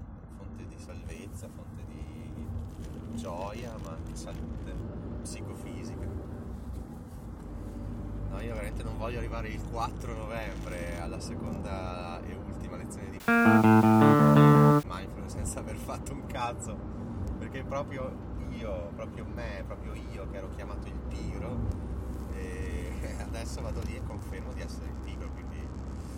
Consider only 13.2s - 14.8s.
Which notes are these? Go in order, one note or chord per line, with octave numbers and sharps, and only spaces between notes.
A#3
A2
A2
A2
D3
D2
D3
D2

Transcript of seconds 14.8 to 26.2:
mindfulness senza aver fatto un cazzo, perché proprio io, proprio me, proprio io che ero chiamato il pigro, adesso vado lì e confermo di essere il pigro, quindi